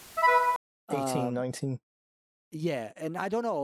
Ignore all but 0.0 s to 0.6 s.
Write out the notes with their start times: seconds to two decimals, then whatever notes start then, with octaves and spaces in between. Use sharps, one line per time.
0.18 E5
0.23 B5
0.28 B4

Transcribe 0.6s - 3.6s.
18, Um, 19. Yeah, and I don't know.